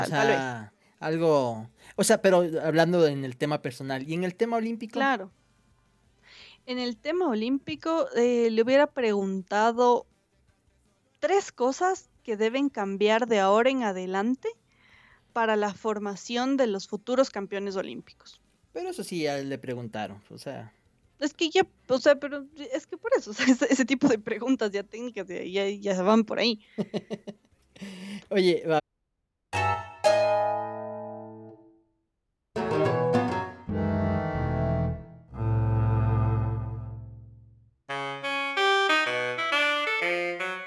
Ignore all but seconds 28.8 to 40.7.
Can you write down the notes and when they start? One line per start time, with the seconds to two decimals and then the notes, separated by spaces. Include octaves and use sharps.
29.53 G2 F#4 A4 E5 G#5 A#5 E7
30.04 A2 D#5 G#5
32.56 E2 F#3 A3
32.71 D#3 G3 D#4
32.84 B2 E3 C#5
33.13 F#3 B3 F4
33.28 F#2 F#3
33.69 F#2 D#3 E3 G#3 A3
34.35 E1
35.32 C2 A2
37.90 C#3
38.23 C#4
38.57 G4
38.89 D#4
39.06 B2
39.38 E4
39.52 D4
39.87 A4
40.01 F3
40.40 F#3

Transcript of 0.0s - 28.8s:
o sea, algo, o sea, pero hablando en el tema personal y en el tema olímpico. Claro en el tema olímpico eh, le hubiera preguntado tres cosas que deben cambiar de ahora en adelante para la formación de los futuros campeones olímpicos. Pero eso sí ya le preguntaron, o sea. Es que ya, o sea, pero es que por eso, ese, tipo de preguntas ya técnicas ya, ya, van por ahí. Oye, a